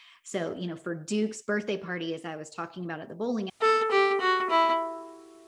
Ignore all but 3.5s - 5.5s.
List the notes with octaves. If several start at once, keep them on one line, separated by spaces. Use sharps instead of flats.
A4
G4
F#4
E4